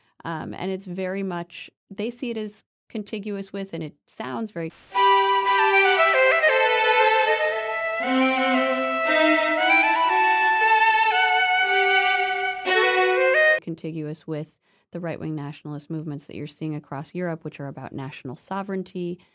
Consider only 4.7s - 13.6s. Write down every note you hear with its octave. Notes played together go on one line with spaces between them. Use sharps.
G4 B5
G4 B5
A5
G5
F#5
E5
C5
E5
D#5
A4 C5
B4
B4
C5
C5
D#5
D#5
E5
C4 F#5
G5
F#5
E5
D#4
E4 F#5
G5
A5
B5
F#4 A5
A4
F#5
G4
F#4
A4
B4
B4
C5
D#5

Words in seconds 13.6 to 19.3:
contiguous with the right wing nationalist movements that you're seeing across Europe, which are about national sovereignty